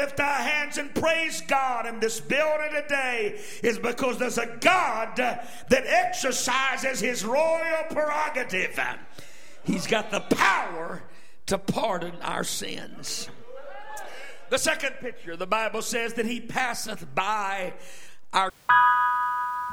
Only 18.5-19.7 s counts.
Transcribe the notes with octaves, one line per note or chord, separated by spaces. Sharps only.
B5 D#6 F#6 G#6